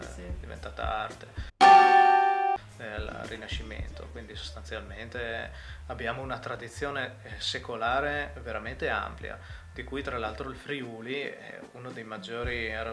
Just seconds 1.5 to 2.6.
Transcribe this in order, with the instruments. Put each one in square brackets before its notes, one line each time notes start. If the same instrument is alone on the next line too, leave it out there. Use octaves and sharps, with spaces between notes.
[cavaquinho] F#4 G4 A5